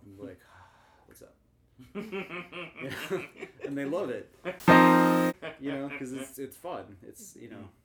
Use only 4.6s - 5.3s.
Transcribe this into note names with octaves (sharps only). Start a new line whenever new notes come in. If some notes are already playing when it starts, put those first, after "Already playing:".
F3 C4 D#4 A#4 D#5